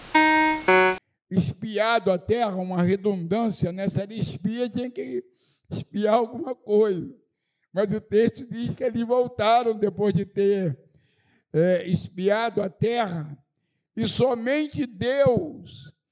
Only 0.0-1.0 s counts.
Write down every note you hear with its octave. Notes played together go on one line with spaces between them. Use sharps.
D#4
F#3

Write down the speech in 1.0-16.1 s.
espiado a terra, uma redundância né? espia, tinha que espiar alguma coisa. Mas o texto diz que eles voltaram depois de ter é, espiado a terra, e somente Deus